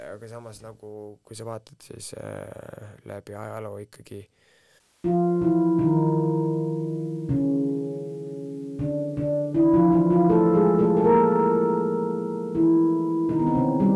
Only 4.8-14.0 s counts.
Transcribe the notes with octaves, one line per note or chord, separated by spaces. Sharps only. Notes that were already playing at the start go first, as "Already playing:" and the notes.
F3 F4
E3 E4
D#3 D#4
C#3 C#4
D3 D4
D3 D4
E3 E4
F3 F4
E3 E4
F3 F4
A3 A4
G#3 G#4
A3 A4
A4
A#3 A#4
E3 E4
D#3 D#4
B3
C4
C#3 C#4
G3 G4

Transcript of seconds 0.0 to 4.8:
aga samas nagu kui sa vaatad, siis äh, läbi ajaloo ikkagi